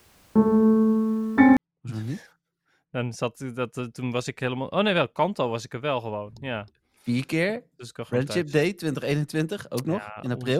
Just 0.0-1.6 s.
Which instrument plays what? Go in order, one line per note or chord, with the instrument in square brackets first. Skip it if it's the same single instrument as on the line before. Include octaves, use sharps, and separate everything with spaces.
[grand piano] A3
[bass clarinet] C4 [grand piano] C#4 A6 C#7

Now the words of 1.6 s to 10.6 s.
hoezo niet? Dan zat dat, eh, toen was ik helemaal... Oh nee, wel, Kanto was ik er wel gewoon, ja. Vier keer. Dus Friendship. Day 2021 ook nog, Ja, in april.